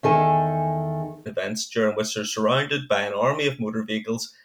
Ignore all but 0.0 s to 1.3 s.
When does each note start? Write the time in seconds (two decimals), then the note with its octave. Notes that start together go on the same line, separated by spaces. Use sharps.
0.03 E2 D#3 A4 G#5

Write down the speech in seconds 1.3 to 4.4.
events during which they're surrounded by an army of motor vehicles